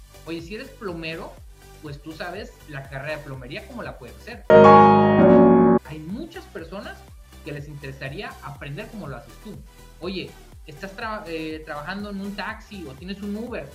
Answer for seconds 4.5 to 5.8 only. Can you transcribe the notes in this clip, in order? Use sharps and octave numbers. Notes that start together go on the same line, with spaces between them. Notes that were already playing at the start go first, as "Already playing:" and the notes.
Already playing: G#1 G#2 F#3 A#4 C#5 D#5
G#5 C#6
A#1 A#2 F#3 C#4